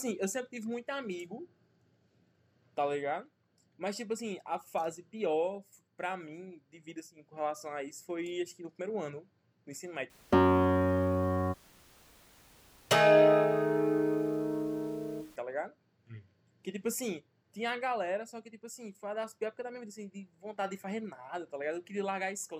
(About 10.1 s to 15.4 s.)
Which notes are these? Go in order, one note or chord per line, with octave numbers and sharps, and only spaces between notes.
F#2
D#3 A3 D#4 G#4